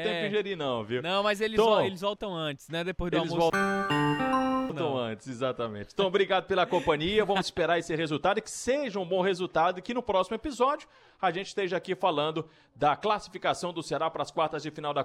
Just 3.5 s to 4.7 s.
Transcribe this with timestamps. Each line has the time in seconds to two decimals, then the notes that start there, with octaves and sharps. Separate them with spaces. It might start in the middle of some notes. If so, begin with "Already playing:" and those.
3.53 G3 D6 F#6 G6
3.90 D3 A#6 F7
4.19 C4
4.33 C6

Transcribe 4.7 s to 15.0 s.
Eles voltam não. antes, exatamente. Então, obrigado pela companhia. Vamos esperar esse resultado e que seja um bom resultado e que no próximo episódio a gente esteja aqui falando da classificação do Ceará para as quartas de final da